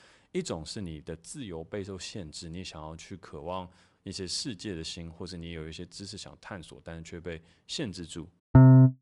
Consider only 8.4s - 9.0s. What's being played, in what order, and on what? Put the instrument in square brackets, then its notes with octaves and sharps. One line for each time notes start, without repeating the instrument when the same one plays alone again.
[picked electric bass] C3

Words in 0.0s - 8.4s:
一种是你的自由备受限制，你想要去渴望一些世界的心，或者你有一些知识想探索，但是却被限制住。